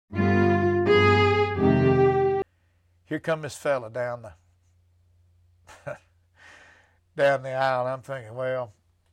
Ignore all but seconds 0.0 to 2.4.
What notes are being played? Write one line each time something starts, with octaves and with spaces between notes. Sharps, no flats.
G2 D3 G3 B3 F4
G2 F3 B3 G#4
F2 C3 D#3 G#3 G4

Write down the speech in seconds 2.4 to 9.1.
here come this fella down the down the aisle. I'm thinking, well,